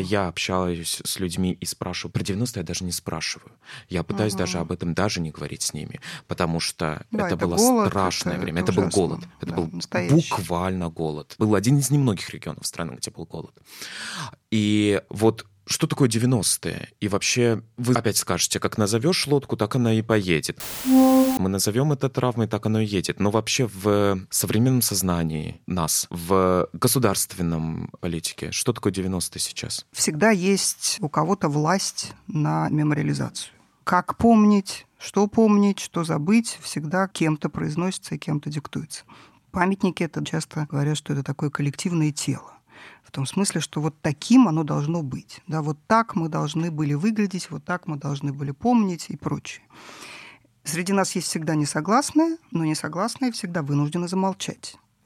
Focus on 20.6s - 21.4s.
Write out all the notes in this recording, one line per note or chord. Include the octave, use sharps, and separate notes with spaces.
C4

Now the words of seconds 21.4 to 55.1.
Мы назовем это травмой, так оно и едет. Но вообще в современном сознании нас, в государственном политике, что такое 90-е сейчас? Всегда есть у кого-то власть на мемориализацию. Как помнить, что помнить, что забыть, всегда кем-то произносится и кем-то диктуется. Памятники это часто говорят, что это такое коллективное тело. В том смысле, что вот таким оно должно быть. Да, вот так мы должны были выглядеть, вот так мы должны были помнить и прочее. Среди нас есть всегда несогласные, но несогласные всегда вынуждены замолчать.